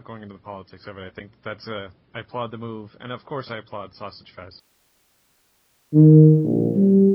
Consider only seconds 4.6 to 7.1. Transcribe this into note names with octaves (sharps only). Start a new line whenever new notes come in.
D#3
A#1
G3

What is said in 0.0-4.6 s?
going into the politics of it, I think that's a I applaud the move, and of course I applaud Sausage Fest.